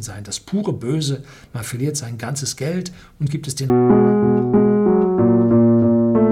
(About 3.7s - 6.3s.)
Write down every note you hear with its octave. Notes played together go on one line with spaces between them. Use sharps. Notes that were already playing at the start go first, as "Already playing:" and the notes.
Already playing: B2
G#3
B2
G#3
F#3
A#2
A#2
A#2
A3